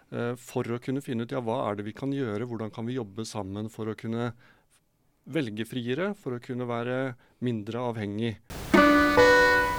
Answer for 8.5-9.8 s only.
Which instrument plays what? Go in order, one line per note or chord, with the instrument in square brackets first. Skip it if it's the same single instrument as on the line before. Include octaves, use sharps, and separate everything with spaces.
[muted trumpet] B3 [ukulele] D4 D#4
[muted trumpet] F#4 [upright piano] B4